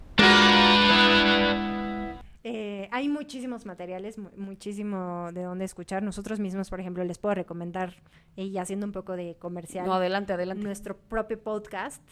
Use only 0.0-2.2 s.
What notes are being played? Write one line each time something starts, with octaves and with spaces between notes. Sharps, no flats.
G#3 A#3 D4 F4 F#4 B4
B3 E4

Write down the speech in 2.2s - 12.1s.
eh, hay muchísimos materiales, mu- muchísimo de dónde escuchar. Nosotros mismos, por ejemplo, les puedo recomendar, eh, y haciendo un poco de comercial, No, adelante, adelante. nuestro propio podcast.